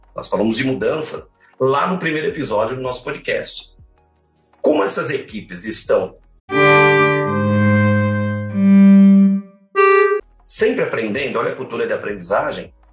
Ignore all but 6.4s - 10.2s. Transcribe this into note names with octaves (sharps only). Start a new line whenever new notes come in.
D3 G4
G#2 C5
G3
G4 G#4